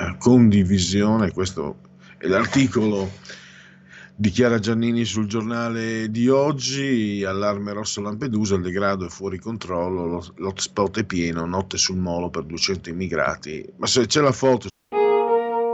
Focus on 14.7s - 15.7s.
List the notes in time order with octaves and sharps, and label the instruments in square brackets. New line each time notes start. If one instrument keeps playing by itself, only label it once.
[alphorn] A#3 [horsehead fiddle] G#4
[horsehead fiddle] A#4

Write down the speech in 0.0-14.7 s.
condivisione questo è l'articolo di Chiara Giannini sul giornale di oggi, allarme rosso Lampedusa, il degrado è fuori controllo, lo- l'hotspot è pieno, notte sul molo per 200 immigrati, ma se c'è la foto